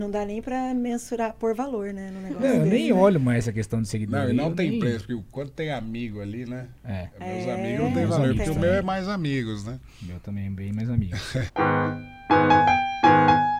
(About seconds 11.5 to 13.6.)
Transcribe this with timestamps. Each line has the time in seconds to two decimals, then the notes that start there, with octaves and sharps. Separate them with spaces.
11.56 G#2 D#3 B3 G5
12.30 G#2 D#3 B3 G#5
12.50 G#5
12.67 G5
13.03 G#2 D#3 B3 G#5
13.28 G#5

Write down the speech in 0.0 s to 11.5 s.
Não dá nem pra mensurar, por valor, né? No negócio Não, eu desse, nem né? olho mais essa questão de seguidor. Não, e não tem nem- preço, porque quando tem amigo ali, né? É, Meus É, amigos não tem valor, amigos porque o meu é mais amigos, né? meu também é bem mais amigo.